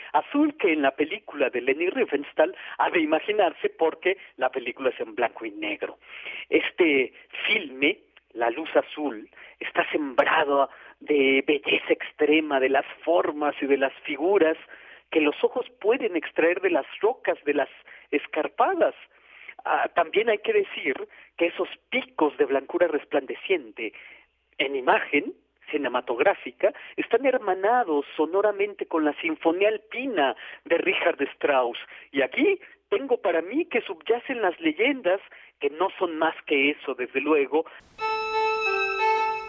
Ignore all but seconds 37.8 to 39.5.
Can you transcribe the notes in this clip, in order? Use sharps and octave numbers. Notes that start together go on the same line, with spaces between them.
A4 E6
A4
G4
A4